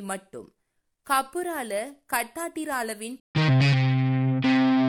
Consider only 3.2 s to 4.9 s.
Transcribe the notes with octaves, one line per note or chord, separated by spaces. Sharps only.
D#3
C3
C#3
C3
C3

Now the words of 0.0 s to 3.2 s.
மட்டும் கப்புரால கட்டாட்டிராலவின்